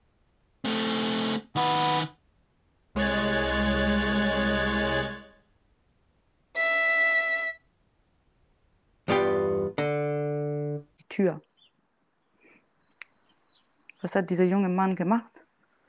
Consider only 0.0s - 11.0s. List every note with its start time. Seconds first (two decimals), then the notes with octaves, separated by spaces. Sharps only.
0.65 A3 C4
1.56 D#3 B3 B4
2.95 C2 G#3 C#5 F#6 G#6 A6
6.57 E5 B6
9.08 E2 G2 B3 F4 G4 G5
9.78 D3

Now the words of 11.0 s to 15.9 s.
die Tür. Was hat dieser junge Mann gemacht?